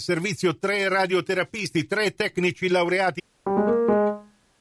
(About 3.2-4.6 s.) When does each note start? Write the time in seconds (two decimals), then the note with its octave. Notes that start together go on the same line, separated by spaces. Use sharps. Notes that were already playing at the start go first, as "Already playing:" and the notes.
3.46 G3
3.57 G#3
3.67 A#3
3.88 G#3